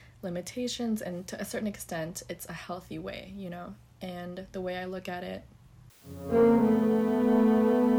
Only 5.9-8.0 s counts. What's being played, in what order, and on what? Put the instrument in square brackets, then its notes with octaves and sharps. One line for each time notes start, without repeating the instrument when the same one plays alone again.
[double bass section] F2 C#3
A#3 C4
A3 B3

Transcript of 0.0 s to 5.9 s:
limitations and to a certain extent it's a healthy way you know and the way i look at it